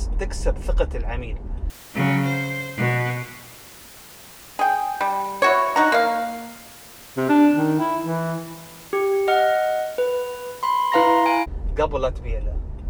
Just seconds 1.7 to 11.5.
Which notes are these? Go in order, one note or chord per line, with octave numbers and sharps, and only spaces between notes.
C#3 F#3
C5
B2
G#4 G5
G3
E4 F#4 C#5
D#4 F#4 A#5
A#3 F5
C3
D4
D#3
E4
E3
G4
D#5 F#5 F6
B4
B5 C6
E4 B4 F5 A#5 C6 A#6
F5 G#5 D7